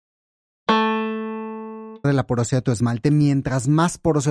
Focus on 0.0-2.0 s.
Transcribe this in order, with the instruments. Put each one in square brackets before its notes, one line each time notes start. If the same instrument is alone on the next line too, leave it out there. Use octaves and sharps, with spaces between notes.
[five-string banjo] A3